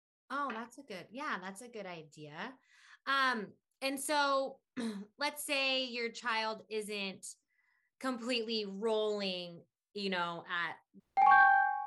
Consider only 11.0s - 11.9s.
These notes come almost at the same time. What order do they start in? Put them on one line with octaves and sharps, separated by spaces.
G5 G#5 C#6 G6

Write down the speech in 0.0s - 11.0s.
Oh, that's a good, yeah, that's a good idea. Um, and so let's say your child isn't completely rolling, you know, at